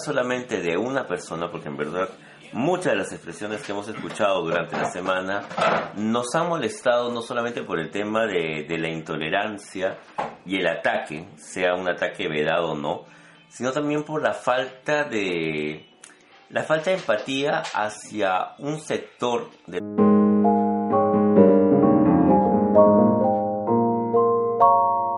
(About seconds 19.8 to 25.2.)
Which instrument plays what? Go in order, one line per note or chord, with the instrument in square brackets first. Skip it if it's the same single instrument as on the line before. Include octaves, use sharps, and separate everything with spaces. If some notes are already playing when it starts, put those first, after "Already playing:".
Already playing: [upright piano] G#2 G#3
[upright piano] G#2 G#3 [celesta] A#4 C#5 G5 C6
[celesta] A#4 F5 G#5
[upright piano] G#2 G#3 [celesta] D#4 G#4 C#5 G5 C#6
[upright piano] G#2 G#3
[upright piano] G2 G3 [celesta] D#4 A#4 C#5
[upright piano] G2 G3
C#2 C#3
[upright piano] D#2 D#3 [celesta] C#5 G5 C#6
[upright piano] F2 F3
[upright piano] G2 G3 [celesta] C5 F5 G#5
[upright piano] A#3
G#2 G#3
[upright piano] G#2 G#3 [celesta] C5 D#5 A#5 C#6
[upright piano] G#2 G#3
A#2 A#3
G#2 G#3
[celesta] C5 D#5 G5
[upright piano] A#2 A#3 [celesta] A#4 F5 A#5
[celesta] A#4 F5 C6
C#5 F5 A#5 C#6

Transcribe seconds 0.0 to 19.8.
solamente de una persona, porque en verdad muchas de las expresiones que hemos escuchado durante la semana nos han molestado no solamente por el tema de, de la intolerancia y el ataque, sea un ataque vedado o no, sino también por la falta de la falta de empatía hacia un sector de